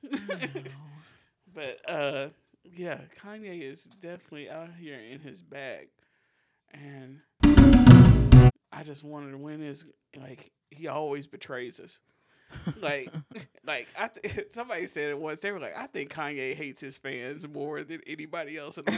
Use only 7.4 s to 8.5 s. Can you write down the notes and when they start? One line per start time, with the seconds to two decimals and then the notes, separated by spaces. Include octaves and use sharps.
7.43 D4
7.57 C4 C#4
7.73 B3
7.86 F2 B2
8.05 A#1
8.32 B2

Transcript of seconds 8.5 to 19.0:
I just wondered when is like he always betrays us. Like, like I th- somebody said it once. They were like, I think Kanye hates his fans more than anybody else in the